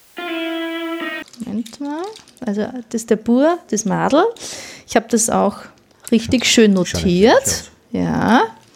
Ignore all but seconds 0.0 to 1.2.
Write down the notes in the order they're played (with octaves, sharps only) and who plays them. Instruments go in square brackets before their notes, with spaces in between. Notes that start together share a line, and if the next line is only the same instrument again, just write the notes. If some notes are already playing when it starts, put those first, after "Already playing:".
[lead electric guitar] F4
E4
D#4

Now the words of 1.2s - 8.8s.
Moment mal. Also das ist der Bur, das Madel. Ich habe das auch richtig schön notiert. Ja.